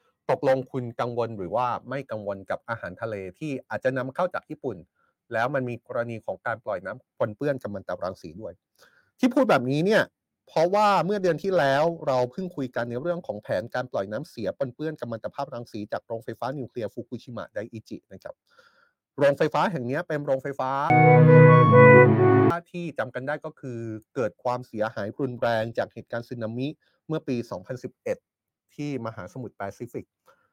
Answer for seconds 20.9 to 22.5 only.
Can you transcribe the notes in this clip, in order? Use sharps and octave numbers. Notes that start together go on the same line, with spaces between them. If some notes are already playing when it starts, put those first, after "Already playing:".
Already playing: B2 D#3 F#5
B4
B4
C#6
A2 C#3 B4
F#4
F#4